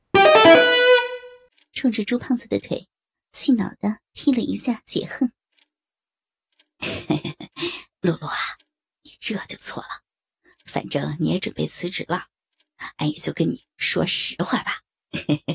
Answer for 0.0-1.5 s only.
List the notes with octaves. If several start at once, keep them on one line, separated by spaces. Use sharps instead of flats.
G4
D#5
A4
E4
B4